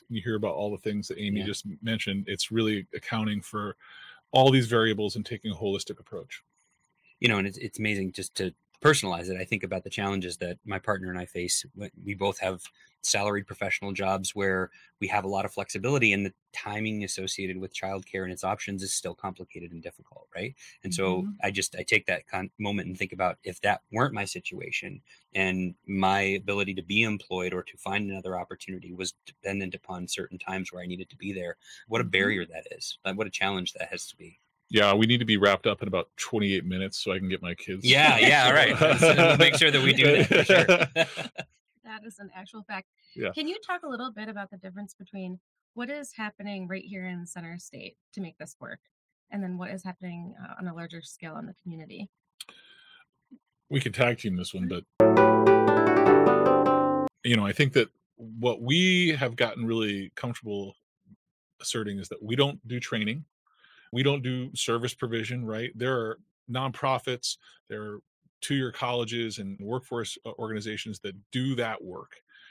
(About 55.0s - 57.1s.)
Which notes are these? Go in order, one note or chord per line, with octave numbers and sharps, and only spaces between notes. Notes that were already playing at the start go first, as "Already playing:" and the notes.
Already playing: A2 F#3 A3 A4
G4 B4
G4 B4
D4
E4
F#4
G4
G2 D3 G3 F#4 A4
B3 D4
C4
C4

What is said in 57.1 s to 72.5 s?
you know, I think that what we have gotten really comfortable asserting is that we don't do training we don't do service provision right there are nonprofits, there are two-year colleges and workforce uh, organizations that do that work.